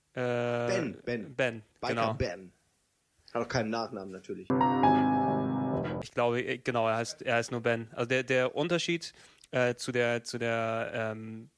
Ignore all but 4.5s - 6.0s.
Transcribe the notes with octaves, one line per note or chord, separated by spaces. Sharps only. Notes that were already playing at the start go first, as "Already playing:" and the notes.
Already playing: G1 C3
A#5
G#1 G#5
G#1
F1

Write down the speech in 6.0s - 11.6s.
Ich glaube, äh, genau, er heißt, er heißt nur Ben. Also der, der Unterschied äh, zu der, zu der ähm,